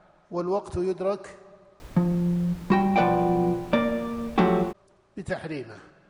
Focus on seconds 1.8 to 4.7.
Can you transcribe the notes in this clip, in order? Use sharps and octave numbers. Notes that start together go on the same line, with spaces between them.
F3
G3 F#4 G5
B1 F3 B4 D5 F#5 G5
A#3 D5
F3 F#3 A3 F#4 G4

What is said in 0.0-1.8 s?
والوقت يدرك